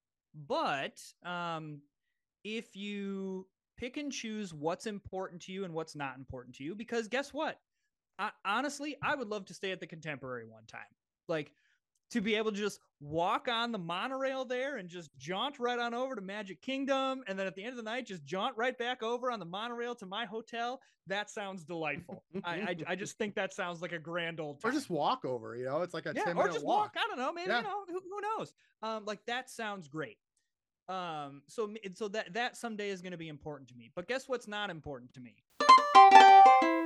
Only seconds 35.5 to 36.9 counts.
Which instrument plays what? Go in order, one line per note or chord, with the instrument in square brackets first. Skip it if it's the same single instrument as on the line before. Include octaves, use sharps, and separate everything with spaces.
[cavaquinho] D5
C6
D5
G4 C6
G4 A5
G5
D5
C5
E4